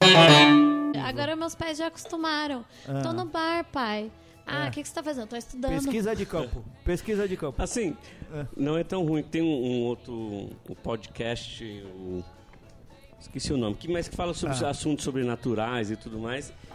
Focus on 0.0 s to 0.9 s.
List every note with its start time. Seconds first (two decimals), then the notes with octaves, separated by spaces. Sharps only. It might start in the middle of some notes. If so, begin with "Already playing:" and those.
0.01 F#3
0.15 E3
0.28 D3